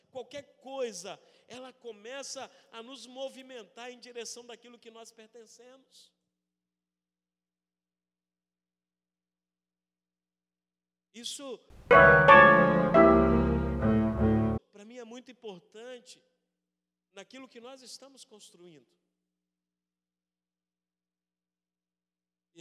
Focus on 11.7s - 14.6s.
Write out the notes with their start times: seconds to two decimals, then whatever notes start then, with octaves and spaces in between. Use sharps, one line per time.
11.91 C#2 D#3 G3 B4 C#5 E5
12.28 D2 F3 G#3 C#5 A5 D6
12.94 C#2 F3 A#3 E4 G4 E5
13.80 A2
14.16 D2 A2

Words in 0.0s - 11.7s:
qualquer coisa, ela começa a nos movimentar em direção daquilo que nós pertencemos. Isso